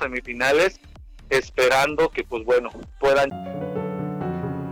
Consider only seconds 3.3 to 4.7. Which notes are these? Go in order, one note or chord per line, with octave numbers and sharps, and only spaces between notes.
F#2 F5
C#5
D3
B4
F#2 A4
D3
F2 F#4
C#3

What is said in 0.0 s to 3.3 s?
semifinales, esperando que pues bueno puedan